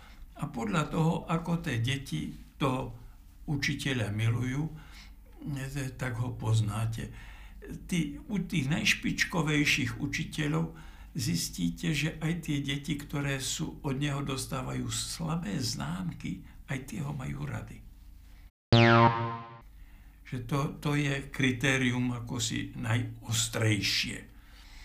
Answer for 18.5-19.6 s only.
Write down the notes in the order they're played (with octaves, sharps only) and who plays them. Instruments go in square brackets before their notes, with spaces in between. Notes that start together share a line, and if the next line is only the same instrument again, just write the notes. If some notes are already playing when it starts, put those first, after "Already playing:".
[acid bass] A#2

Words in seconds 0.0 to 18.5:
a podľa toho, ako tie deti toho učiteľa milujú, tak ho poznáte. Tí, u tých najšpičkovejších učiteľov zistíte, že aj tie deti, ktoré sú od neho dostávajú slabé známky, aj tie ho majú rady.